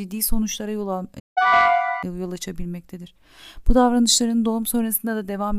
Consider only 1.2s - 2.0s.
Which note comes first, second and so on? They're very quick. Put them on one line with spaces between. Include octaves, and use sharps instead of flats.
F#5 D6 B5 F5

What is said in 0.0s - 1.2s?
ciddi sonuçlara yol,